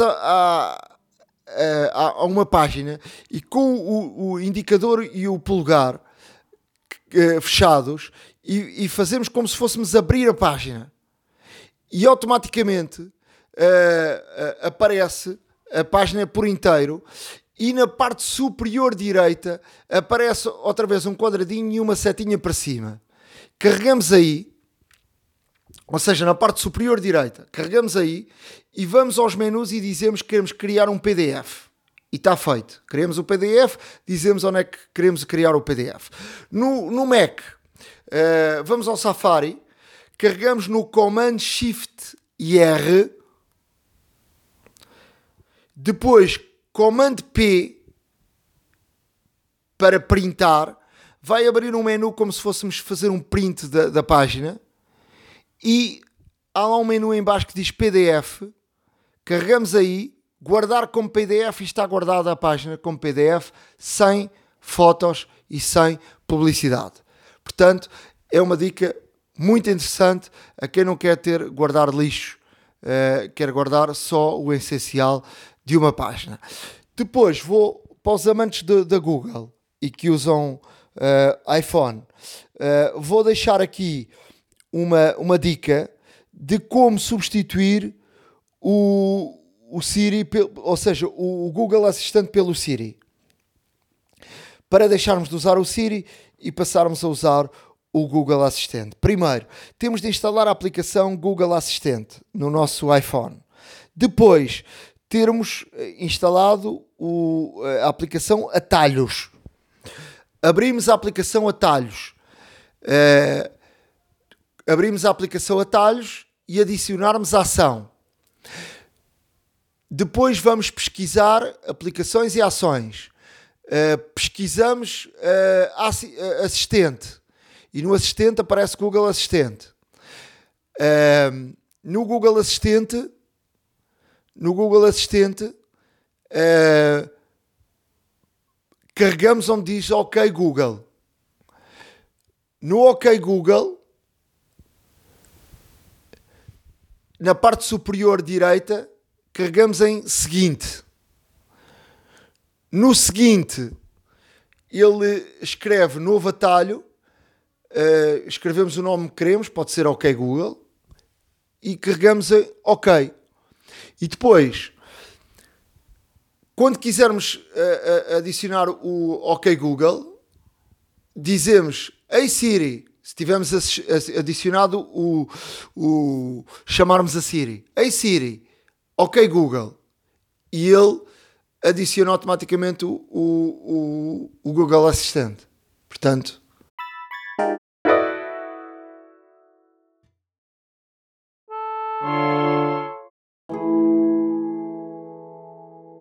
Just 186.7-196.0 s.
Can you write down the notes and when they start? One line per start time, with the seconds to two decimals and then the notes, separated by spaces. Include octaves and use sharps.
186.79 B5 E6 A6
187.11 B5 C#6 G#6 A6
187.39 G#3 D#4 F4 G4 A#4 D5
187.85 E4 F#4 A4 B4 D5 D#5
191.50 A4
192.03 D3 F4 C#5 C6
193.49 E3 A3 G#4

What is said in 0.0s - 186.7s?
a, a, a, uma página e com o, o indicador e o polegar fechados e, e, fazemos como se fôssemos abrir a página. E automaticamente uh, uh, aparece a página por inteiro e na parte superior direita aparece outra vez um quadradinho e uma setinha para cima. Carregamos aí ou seja, na parte superior direita, carregamos aí e vamos aos menus e dizemos que queremos criar um PDF. E está feito. Criamos o PDF, dizemos onde é que queremos criar o PDF. No, no Mac, uh, vamos ao Safari, carregamos no Command Shift R, depois Command P para printar, vai abrir um menu como se fôssemos fazer um print da, da página e há lá um menu em baixo que diz PDF. Carregamos aí, guardar como PDF e está guardada a página como PDF, sem fotos e sem publicidade. Portanto, é uma dica muito interessante a quem não quer ter guardar lixo, uh, quer guardar só o essencial de uma página. Depois vou para os amantes da Google e que usam uh, iPhone. Uh, vou deixar aqui uma, uma dica de como substituir o, o Siri, ou seja, o Google Assistente pelo Siri. Para deixarmos de usar o Siri e passarmos a usar o Google Assistente. Primeiro, temos de instalar a aplicação Google Assistente no nosso iPhone. Depois, termos eh, instalado o, a aplicação Atalhos. Abrimos a aplicação Atalhos. Uh, abrimos a aplicação Atalhos e adicionarmos a ação. Depois vamos pesquisar aplicações e ações. Uh, pesquisamos uh, assistente e no assistente aparece Google Assistente. Uh, no Google Assistente, no Google Assistente, carregamos onde diz OK Google. No OK Google, na parte superior direita, carregamos em seguinte. No seguinte, ele escreve novo atalho, uh, escrevemos o nome que queremos, pode ser OK Google, e carregamos em OK. E depois, quando quisermos uh, adicionar o OK Google, dizemos Ei Siri, se tivermos adicionado o, o chamarmos a Siri, Ei Siri, ok Google, e ele adiciona automaticamente o, o, o Google Assistente. Portanto,